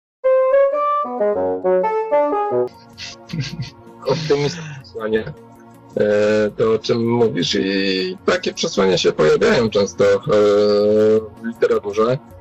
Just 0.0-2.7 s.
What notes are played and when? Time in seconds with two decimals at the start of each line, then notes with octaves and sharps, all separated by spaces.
0.24 C5
0.52 C#5
0.72 D5
1.04 B3
1.20 G#3
1.35 F#2
1.64 F#3
1.83 A4
2.12 D4
2.33 G#4
2.51 B2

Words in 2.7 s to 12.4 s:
optymistyczne przesłanie. E, to o czym mówisz i takie przesłania się pojawiają często e, w literaturze.